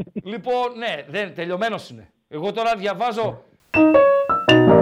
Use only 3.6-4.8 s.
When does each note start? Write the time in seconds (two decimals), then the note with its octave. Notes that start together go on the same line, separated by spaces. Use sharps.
3.74 D#4 E7
3.94 C#5
4.29 E6
4.48 B2 D#4 A6 F7
4.67 A1 A#4 D5